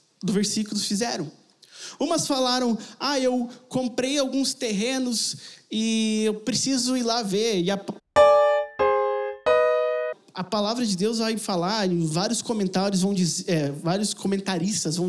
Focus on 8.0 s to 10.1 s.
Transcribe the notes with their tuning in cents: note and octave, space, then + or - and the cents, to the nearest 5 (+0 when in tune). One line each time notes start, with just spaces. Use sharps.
A4 +0 D5 +0 G#5 +0
G#4 -10 C5 +15
B4 +0 D#5 +0